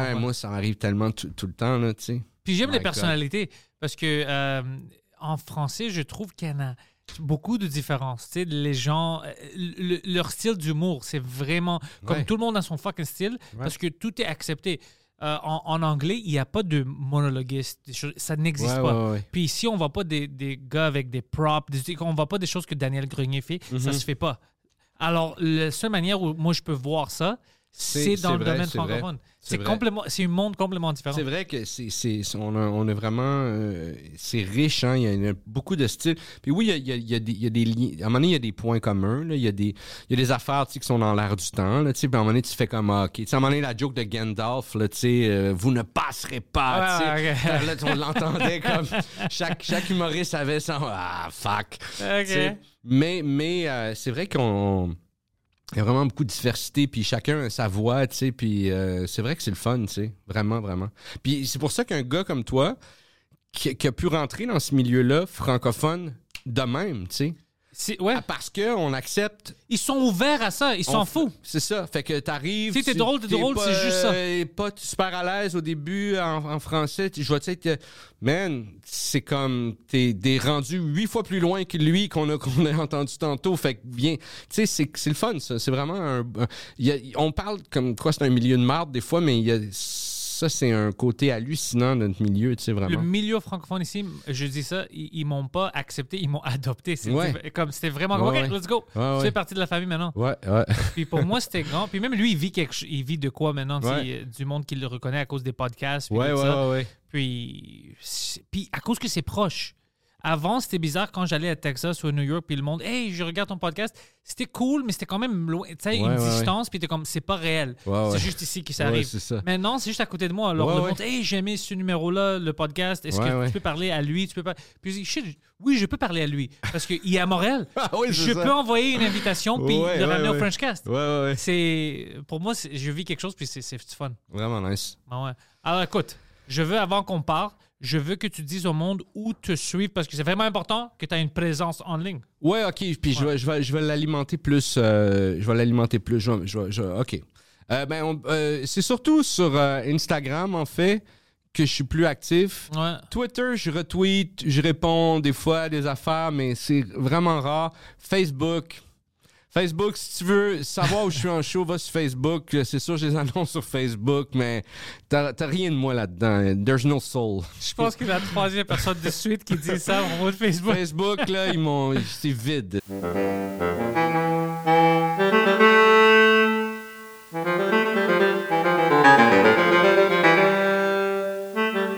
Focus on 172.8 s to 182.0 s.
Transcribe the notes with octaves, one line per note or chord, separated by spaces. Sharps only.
G2
F2
G2
F2
A#2
E3
E3
E3
G3
A3
G3
A3
E3
F3
G3
A3
A3
G3
F3
G3
E3
F3
E3
D3
C#3
A#2
G2
A2
F3
F3
G3
G3
F3
E3
G3
A3
G3